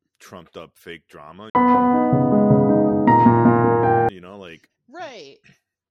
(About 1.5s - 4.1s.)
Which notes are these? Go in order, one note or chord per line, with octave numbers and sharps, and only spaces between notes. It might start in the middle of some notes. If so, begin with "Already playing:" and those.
B3 B5
B3
D#4
C#3
G#3
C#3
D#4
D#4
A#2 A#5
A#2
A#2
A#3
A#3 G5